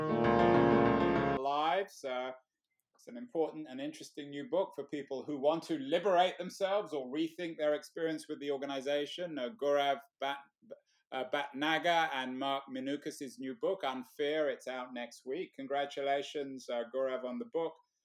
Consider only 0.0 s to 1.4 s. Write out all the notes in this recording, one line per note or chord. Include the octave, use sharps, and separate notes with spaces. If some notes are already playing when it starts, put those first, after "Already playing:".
Already playing: D#3
A#2 A3
C#2
F3
C#3
A3
C#2
F3
C#3